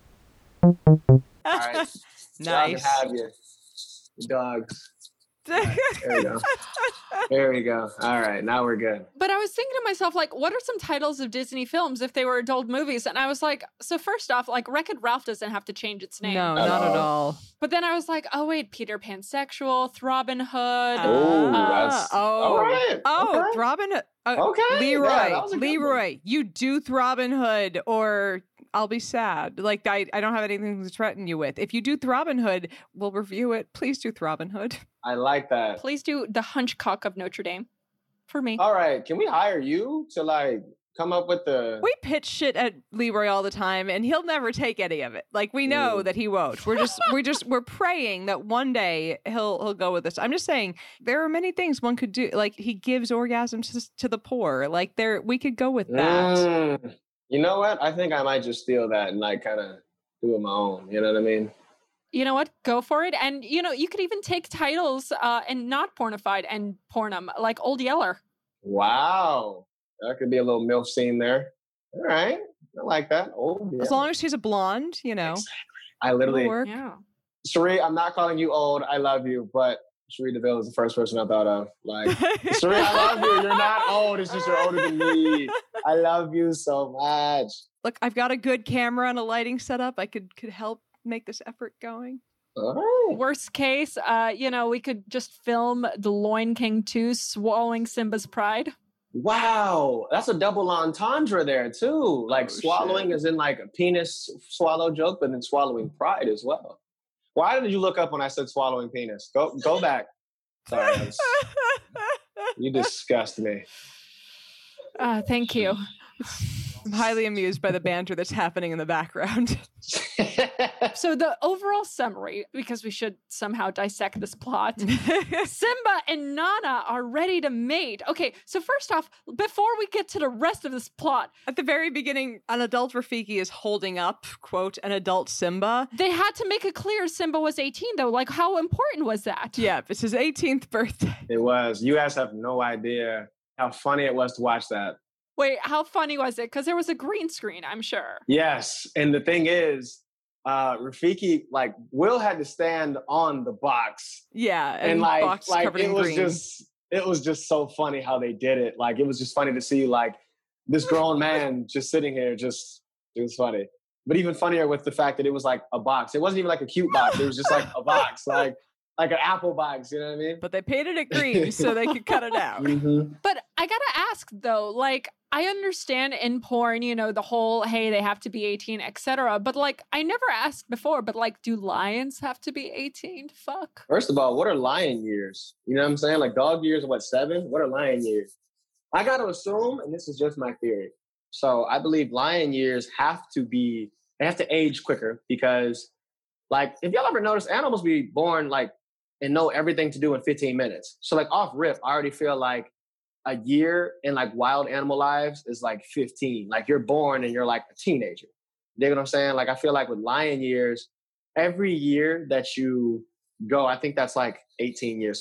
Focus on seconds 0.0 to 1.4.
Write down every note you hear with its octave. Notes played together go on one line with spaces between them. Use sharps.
F3
D#3
C3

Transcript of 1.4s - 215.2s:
All right, Nice. have your dogs. There we go. There we go. All right, now we're good. But I was thinking to myself, like, what are some titles of Disney films if they were adult movies? And I was like, so first off, like, Wreck It Ralph doesn't have to change its name. no, At not at all. all. But then I was like, oh wait, Peter Pan sexual, Throbbing Hood. Oh, that's oh. all right. Oh, okay. Robin. Uh, Okay, Leroy, yeah, that was a good Leroy, you do Robin Hood, or I'll be sad. Like I, I don't have anything to threaten you with. If you do Robin Hood, we'll review it. Please do Robin Hood. I like that. Please do the Hunchcock of Notre Dame for me. All right, can we hire you to like come up with the? We pitch shit at Leroy all the time, and he'll never take any of it. Like we know Mm. that he won't. We're just, we're just, we're praying that one day he'll he'll go with us. I'm just saying there are many things one could do. Like he gives orgasms to, to the poor. Like there, we could go with that. Mm, you know what? I think I might just steal that and like kind of do it my own. You know what I mean? You know what? Go for it. And you know, you could even take titles uh, and not pornified and porn them, like Old Yeller. Wow, that could be a little milf scene there. All right, I like that. Oh, yeah. As long as she's a blonde, you know, I literally, work. Yeah. Cherie, I'm not calling you old. I love you, but Cherie Deville is the first person I thought of. Like, Cherie, I love you. You're not old. It's just you're older than me. I love you so much. Look, I've got a good camera and a lighting setup. I could could help make this effort going. All right. Worst case, uh, you know, we could just film the Loin King 2 swallowing Simba's pride. Wow, that's a double entendre there too. Like Oh, swallowing shit. is in like a penis swallow joke, but then swallowing pride as well. Why did you look up when I said swallowing penis? Go go back. Sorry, was- you disgust me. Uh, thank you. I'm highly amused by the banter that's happening in the background. So the overall summary, because we should somehow dissect this plot. Simba and Nana are ready to mate. Okay, so first off, before we get to the rest of this plot, At the very beginning, an adult Rafiki is holding up, quote, an adult Simba. they had to make it clear Simba was 18, though. Like, how important was that? Yeah, it's his 18th birthday. it was. You guys have no idea how funny it was to watch that. Wait, how funny was it? Because there was a green screen, I'm sure. Yes, and the thing is, uh, Rafiki like Will had to stand on the box Yeah, and, and, like box like covered it in was green. just it was just so funny how they did it. Like it was just funny to see like this grown man just sitting here. Just it was funny, but even funnier with the fact that it was like a box. It wasn't even like a cute box. It was just like a box, like like an apple box. You know what I mean? but they painted it green so they could cut it out. Mhm. But I gotta ask though, like I understand in porn, you know, the whole hey, they have to be 18, etc. But like I never asked before, but like, do lions have to be 18 to fuck? First of all, what are lion years? You know what I'm saying? Like dog years, are what seven? What are lion years? I got to assume, and this is just my theory. So I believe lion years have to be they have to age quicker because, like, if y'all ever notice, animals be born like and know everything to do in 15 minutes. So like off rip, I already feel like a year in like wild animal lives is like 15. Like you're born and you're like a teenager. You know what I'm saying? Like I feel like with lion years, every year that you go, I think that's like 18 years.